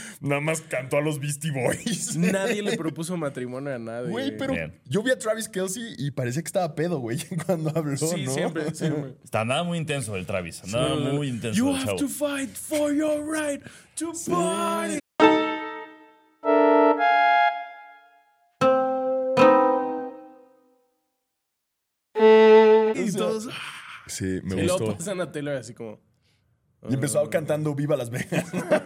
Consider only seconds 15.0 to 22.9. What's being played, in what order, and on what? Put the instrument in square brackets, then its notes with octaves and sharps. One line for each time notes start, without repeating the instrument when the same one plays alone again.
[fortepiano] D#4 A4 A5
[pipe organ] D4 A4 A#4 E5
F5 G#5
[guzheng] C4 [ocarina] C5
[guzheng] B3 C4 D#4
[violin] A3